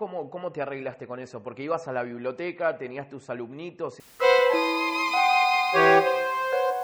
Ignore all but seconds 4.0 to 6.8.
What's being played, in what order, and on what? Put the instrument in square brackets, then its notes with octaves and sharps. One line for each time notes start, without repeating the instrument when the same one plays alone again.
[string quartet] B4 C5 F#5 [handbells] E6
[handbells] E4 C#5 A5 [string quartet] C6 D#6
[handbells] F#5 G5
[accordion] E3 G4 C#5
C5
[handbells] B4 C#5 F#5